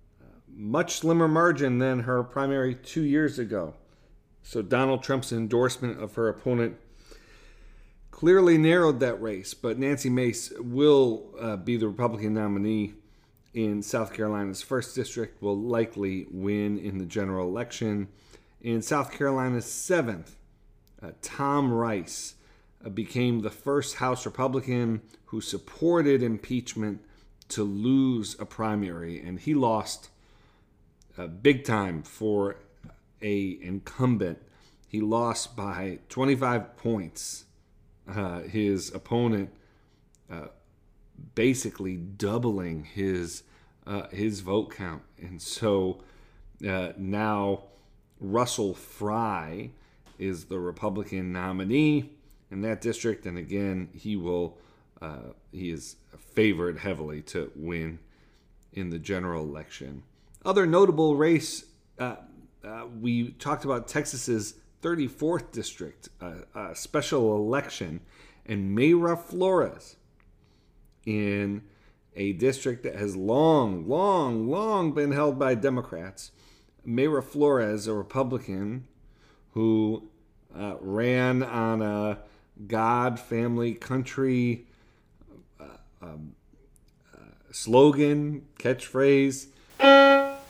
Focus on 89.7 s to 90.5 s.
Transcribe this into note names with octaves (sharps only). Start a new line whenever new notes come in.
C#4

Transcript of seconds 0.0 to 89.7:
much slimmer margin than her primary two years ago. So Donald Trump's endorsement of her opponent clearly narrowed that race, but Nancy Mace will uh, be the Republican nominee in South Carolina's first district, will likely win in the general election. In South Carolina's seventh, uh, Tom Rice uh, became the first House Republican who supported impeachment to lose a primary, and he lost uh, big time for a incumbent. He lost by 25 points. Uh, his opponent uh, basically doubling his uh, his vote count, and so uh, now Russell Fry is the Republican nominee in that district, and again, he will uh, he is favored heavily to win in the general election. Other notable race, uh, uh, we talked about Texas's 34th district, a special election, and Mayra Flores in a district that has long, long, long been held by Democrats. Mayra Flores, a Republican who uh, ran on a God, family, country uh, um, uh, slogan, catchphrase,